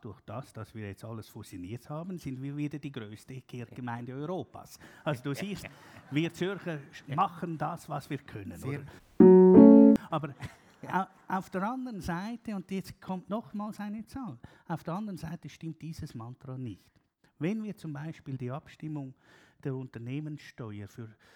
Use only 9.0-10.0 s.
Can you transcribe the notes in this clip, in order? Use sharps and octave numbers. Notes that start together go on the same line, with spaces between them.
F#3
A3 C#4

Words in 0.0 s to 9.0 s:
Durch das, dass wir jetzt alles fusioniert haben, sind wir wieder die größte Kirchgemeinde Europas. Also du siehst, wir Zürcher machen das, was wir können.